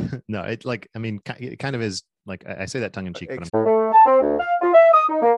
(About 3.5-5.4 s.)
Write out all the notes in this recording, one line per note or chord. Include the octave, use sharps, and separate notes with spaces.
A2
A3
A5
C4
D2
F5
F4
E5
D#6
D#4
A#3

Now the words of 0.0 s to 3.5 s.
no, it like I mean, it kind of is like I say that tongue in cheek, but I'm